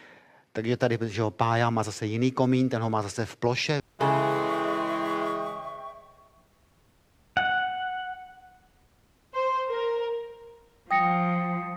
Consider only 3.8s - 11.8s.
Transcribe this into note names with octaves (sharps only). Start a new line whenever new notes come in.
C#3 E3 G#3 G#4 A4 E5 G5 C#6
F#5
C5
A#4
F3 G5 D#6 A#6 C#7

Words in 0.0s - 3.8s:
Takže tady, že ho Pája má zase jiný komín, ten ho má zase v ploše,